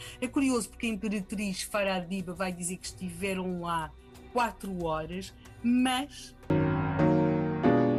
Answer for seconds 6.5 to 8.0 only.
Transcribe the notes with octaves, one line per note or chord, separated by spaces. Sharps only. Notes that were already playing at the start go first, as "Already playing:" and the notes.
Already playing: G#1 F#2 D#3 F#3
D#3 F#3 A#3
B2 G#3 D4 F4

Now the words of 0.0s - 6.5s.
É curioso porque a Imperatriz Faradiba vai dizer que estiveram lá quatro horas, mas